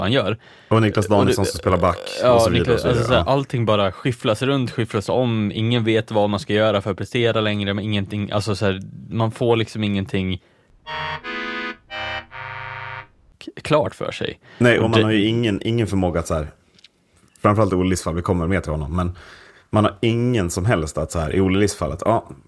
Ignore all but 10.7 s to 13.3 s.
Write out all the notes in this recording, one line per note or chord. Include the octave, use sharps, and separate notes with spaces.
E2 D3 D#3 D#5 A#5 C#6
A3 B3 E4 F4 G#4 B4
D#2 A2 C5 D#5 G5 B5
G#2 C3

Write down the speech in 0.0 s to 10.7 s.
vad han gör. Och Niklas Danielsson som spelar back. Ja, och så vidare. Niklas, så alltså, ja. allting bara skifflas runt, skifflas om, ingen vet vad man ska göra för att prestera längre, men ingenting, alltså såhär, man får liksom ingenting